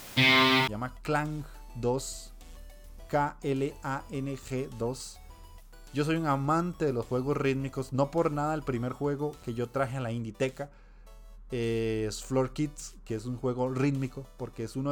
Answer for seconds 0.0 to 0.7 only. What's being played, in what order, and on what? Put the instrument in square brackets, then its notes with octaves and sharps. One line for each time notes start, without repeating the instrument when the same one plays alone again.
[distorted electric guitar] C3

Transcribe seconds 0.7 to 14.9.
llama Clang 2, K-L-A-N-G 2 yo soy un amante de los juegos rítmicos. No por nada el primer juego que yo traje a la Inditeca es Floor Kids, que es un juego rítmico, porque es uno